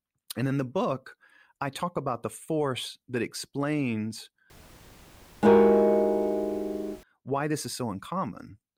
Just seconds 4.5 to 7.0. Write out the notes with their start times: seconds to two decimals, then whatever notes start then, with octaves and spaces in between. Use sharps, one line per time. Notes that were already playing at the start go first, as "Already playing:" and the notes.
5.43 G#3 D#4 E4 F#4 G4 A#4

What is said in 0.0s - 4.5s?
And in the book, I talk about the force that explains